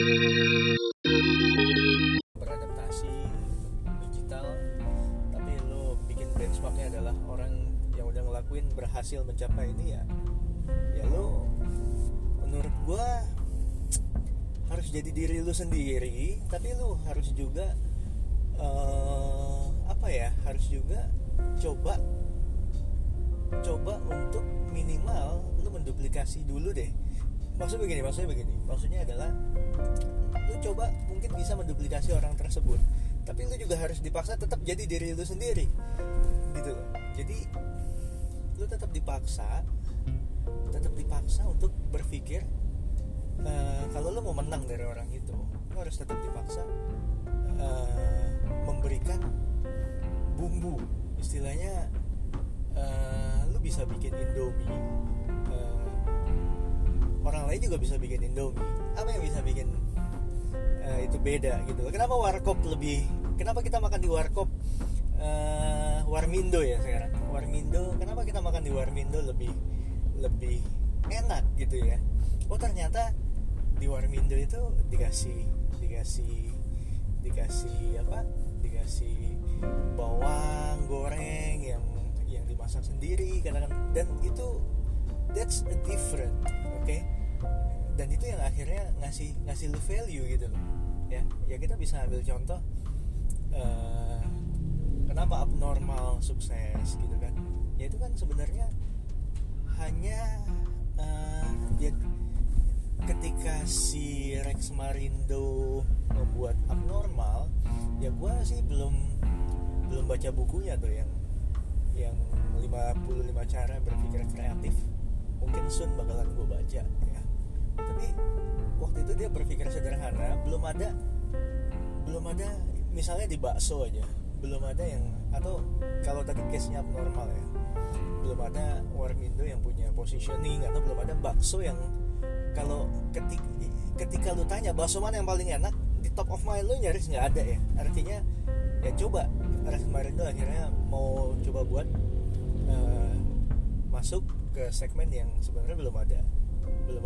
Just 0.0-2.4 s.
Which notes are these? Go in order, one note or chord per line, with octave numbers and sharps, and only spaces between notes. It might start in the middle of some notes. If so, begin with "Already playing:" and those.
Already playing: G#2 D#3 A#3 F4 A#4
D#2 D#3 C4 D#4 F4 A#4
F4
F4
D#4 G#4
D#4 G#4
D#4